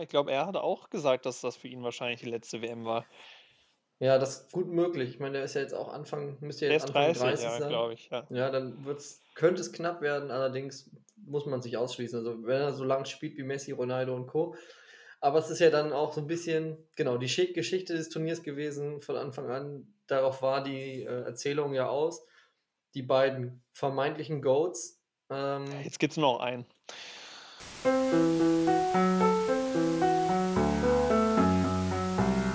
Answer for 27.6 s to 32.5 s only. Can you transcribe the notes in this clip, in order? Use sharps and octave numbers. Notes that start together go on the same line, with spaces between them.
C4
E3
E3
F#4
F#3
A4
C4
E3
F#4
F#3
D2
B3
A3
F#2
F#2
F#3
C2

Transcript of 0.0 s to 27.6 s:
Ich glaube, er hatte auch gesagt, dass das für ihn wahrscheinlich die letzte WM war. Ja, das ist gut möglich. Ich meine, der ist ja jetzt auch Anfang, müsste ja jetzt Anfang 30, 30 ja, sein. glaube ich. Ja, ja dann wird's, könnte es knapp werden, allerdings muss man sich ausschließen. Also wenn er so lang spielt wie Messi, Ronaldo und Co., aber es ist ja dann auch so ein bisschen, genau, die Geschichte des Turniers gewesen von Anfang an. Darauf war die äh, Erzählung ja aus. die beiden vermeintlichen Goats. Ähm, Jetzt gibt es nur noch einen.